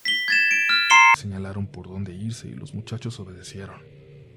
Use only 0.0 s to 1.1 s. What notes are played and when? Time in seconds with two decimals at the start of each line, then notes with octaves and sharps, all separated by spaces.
0.05 B6 G7
0.28 G#6 A6 E7
0.51 D7
0.69 F6
0.90 A#5 C6 C7 C#7 E7 G7